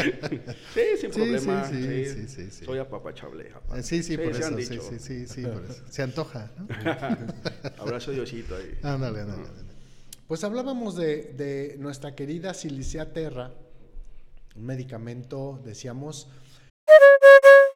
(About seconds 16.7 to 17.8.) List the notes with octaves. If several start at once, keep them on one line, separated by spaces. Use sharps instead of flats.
D#5
C#5
C#5
C#5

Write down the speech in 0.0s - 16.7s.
sí, sin Sí, problema. sí, sí, sí. sí, sí, sí. Soy apapachable. apa. Sí, sí, por han eso. Sí, dicho. sí, sí, sí, por eso. Se antoja, ¿no? Abrazo Diosito ahí. Ándale, ándale, ándale. Pues hablábamos de, de nuestra querida Silicea Terra, un medicamento, decíamos,